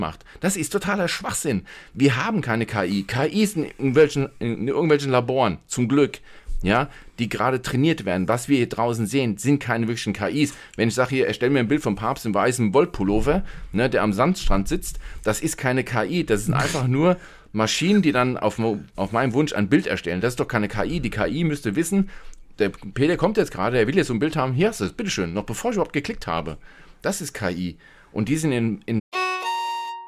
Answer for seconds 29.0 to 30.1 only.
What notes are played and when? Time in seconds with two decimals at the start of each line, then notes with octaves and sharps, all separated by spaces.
29.13 F#4
29.43 A#5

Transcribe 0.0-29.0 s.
macht, das ist totaler Schwachsinn. Wir haben keine KI. KI ist in irgendwelchen, in irgendwelchen Laboren, zum Glück, ja, die gerade trainiert werden. Was wir hier draußen sehen, sind keine wirklichen KIs. Wenn ich sage hier, erstell mir ein Bild vom Papst im weißen Wollpullover, ne, der am Sandstrand sitzt, das ist keine KI, das sind einfach nur Maschinen, die dann auf, auf meinen Wunsch ein Bild erstellen. Das ist doch keine KI. Die KI müsste wissen, der Peter kommt jetzt gerade, er will jetzt so ein Bild haben, hier hast du es, bitteschön, noch bevor ich überhaupt geklickt habe. Das ist KI. Und die sind in, in